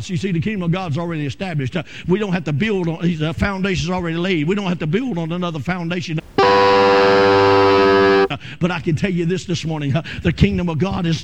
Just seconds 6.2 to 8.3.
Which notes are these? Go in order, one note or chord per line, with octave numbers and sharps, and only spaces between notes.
G4 B4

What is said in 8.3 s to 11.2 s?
Uh, but I can tell you this this morning uh, the kingdom of God is